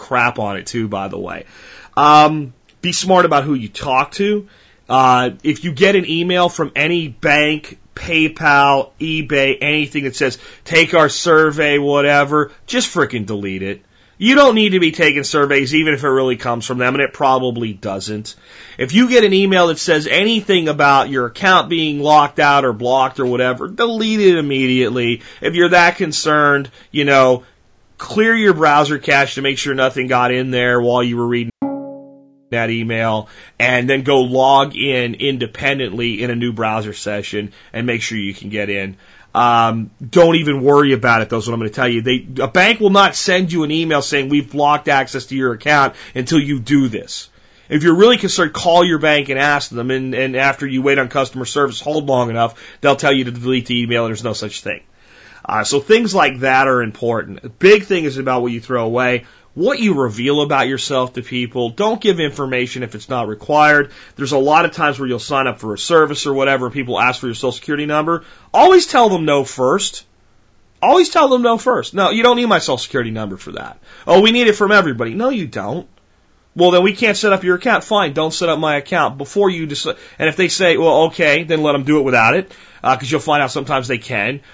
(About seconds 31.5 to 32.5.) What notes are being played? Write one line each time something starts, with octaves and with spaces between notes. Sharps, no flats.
C#4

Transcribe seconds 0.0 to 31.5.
crap on it too, by the way. Um, be smart about who you talk to. Uh, if you get an email from any bank, PayPal, eBay, anything that says take our survey, whatever, just freaking delete it. You don't need to be taking surveys even if it really comes from them, and it probably doesn't. If you get an email that says anything about your account being locked out or blocked or whatever, delete it immediately. If you're that concerned, you know, clear your browser cache to make sure nothing got in there while you were reading